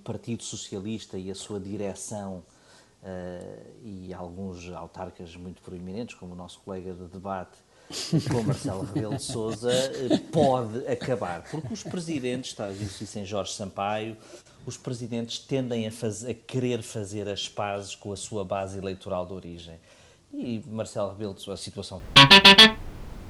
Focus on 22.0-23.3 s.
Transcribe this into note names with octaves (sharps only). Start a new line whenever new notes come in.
C#3
G3
G3
A3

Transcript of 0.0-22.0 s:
Partido Socialista e a sua direção uh, e alguns autarcas muito proeminentes, como o nosso colega de debate, com Marcelo Rebelo de Sousa, eh, pode acabar. Porque os presidentes, está a isso em Jorge Sampaio, os presidentes tendem a, faz, a querer fazer as pazes com a sua base eleitoral de origem. E Marcelo Rebelo de Sousa, a situação